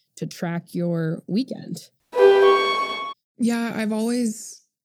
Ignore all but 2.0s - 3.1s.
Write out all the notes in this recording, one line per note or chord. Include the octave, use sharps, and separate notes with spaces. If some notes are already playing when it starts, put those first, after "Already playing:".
G4 B4
C#6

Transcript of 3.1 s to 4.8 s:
Yeah, I've always